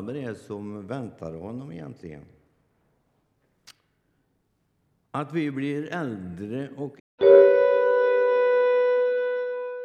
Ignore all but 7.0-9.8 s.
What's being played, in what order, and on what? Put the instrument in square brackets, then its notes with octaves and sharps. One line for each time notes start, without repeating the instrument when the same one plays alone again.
[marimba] G4 A#4 C#5 [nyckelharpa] B4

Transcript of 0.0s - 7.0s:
med det som väntar honom egentligen. Att vi blir äldre och